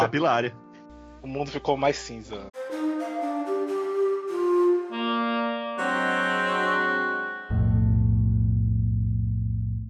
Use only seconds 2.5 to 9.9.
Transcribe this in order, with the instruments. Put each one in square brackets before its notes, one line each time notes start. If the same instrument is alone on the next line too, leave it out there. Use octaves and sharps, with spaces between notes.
[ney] C5
D#4
F5
D4
G4
G4
F4
[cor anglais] A#3 [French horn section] D5
[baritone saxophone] F#3 [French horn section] G#3 D4 [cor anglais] C4 [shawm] F#4
[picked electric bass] B1 F2 A2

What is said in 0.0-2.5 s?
Papilário. O mundo ficou mais cinza.